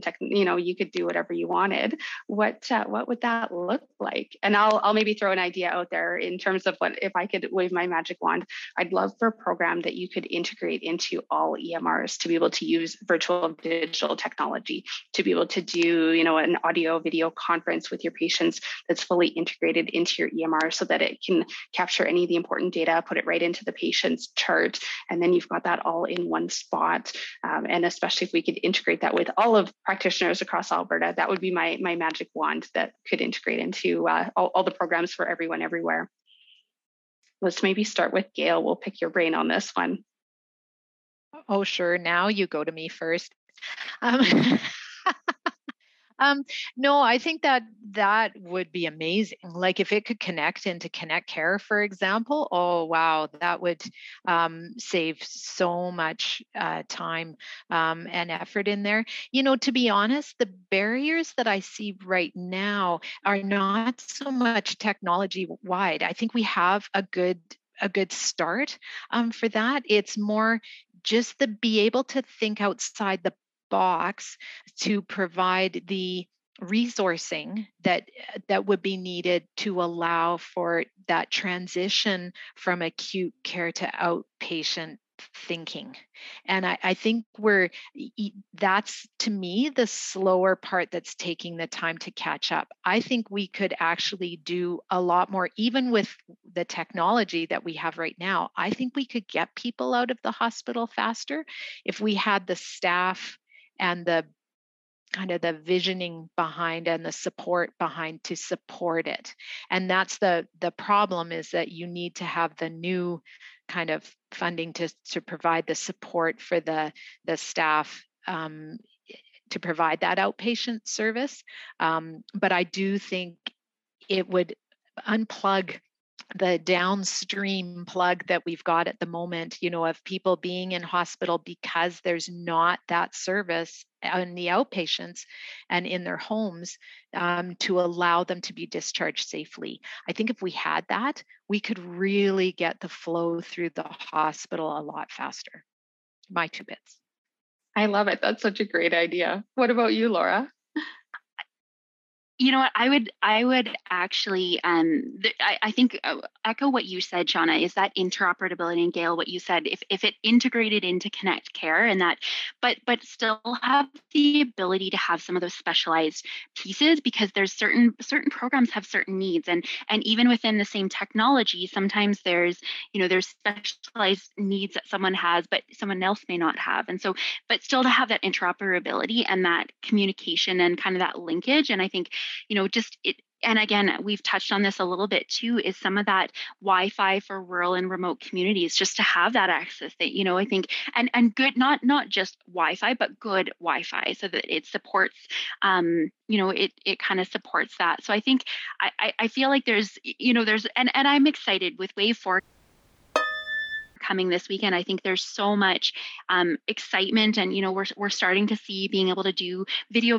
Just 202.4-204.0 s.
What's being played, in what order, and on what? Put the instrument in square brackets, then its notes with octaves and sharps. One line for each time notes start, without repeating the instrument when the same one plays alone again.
[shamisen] D#5 [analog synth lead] A6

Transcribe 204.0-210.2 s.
coming this weekend. I think there's so much um, excitement and you know we're, we're starting to see being able to do video